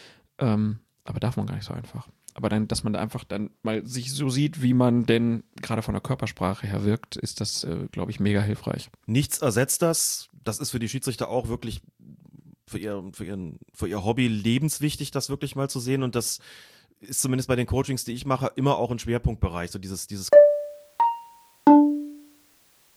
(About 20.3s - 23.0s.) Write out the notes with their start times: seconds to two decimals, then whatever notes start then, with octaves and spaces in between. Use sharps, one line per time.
20.33 D5
21.00 A#5
21.67 D4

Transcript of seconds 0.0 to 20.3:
Ähm, aber darf man gar nicht so einfach. Aber dann, dass man da einfach dann mal sich so sieht, wie man denn gerade von der Körpersprache her wirkt, ist das, äh, glaube ich, mega hilfreich. Nichts ersetzt das. Das ist für die Schiedsrichter auch wirklich für ihr, für ihren, für ihr Hobby lebenswichtig, das wirklich mal zu sehen. Und das ist zumindest bei den Coachings, die ich mache, immer auch ein Schwerpunktbereich, so dieses, dieses